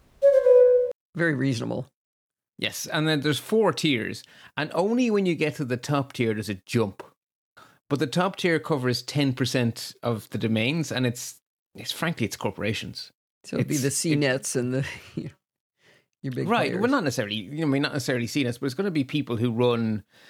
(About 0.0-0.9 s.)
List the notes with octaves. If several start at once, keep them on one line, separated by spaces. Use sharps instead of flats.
C#5
C5
B4